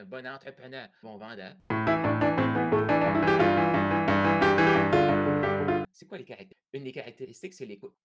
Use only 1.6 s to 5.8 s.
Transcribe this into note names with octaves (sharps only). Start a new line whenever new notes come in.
A2
E3 E4
A2 D4
E3 D4
A2 C4
E3 B3
A2 A3
E3 D4
D4
G2
E4
E3
G4
G2 F4
E3
G2
E3
G2
E3
G2 G4
E3
G4
G2
D3 F4
G2
D3
G2 G4
D3
F4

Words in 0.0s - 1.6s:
bon entrepreneur, bon vendeur.